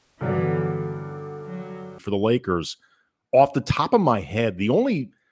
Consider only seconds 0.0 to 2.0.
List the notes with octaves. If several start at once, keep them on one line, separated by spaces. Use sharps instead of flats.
G2 D3 E3 F#3 B3 D4
F#3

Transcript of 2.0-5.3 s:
for the Lakers, off the top of my head, the only